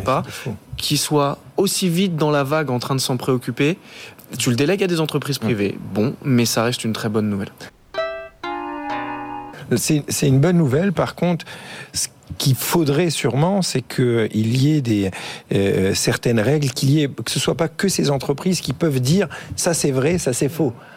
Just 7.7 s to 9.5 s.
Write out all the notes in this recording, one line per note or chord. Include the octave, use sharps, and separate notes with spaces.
G4 E5
D4 F4 G#5 A#5
B2 C4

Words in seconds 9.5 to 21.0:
C'est c'est une bonne nouvelle. Par contre, ce qu'il faudrait sûrement, c'est qu'il y ait des euh, certaines règles, qu'il y ait que ce soit pas que ces entreprises qui peuvent dire ça c'est vrai, ça c'est faux.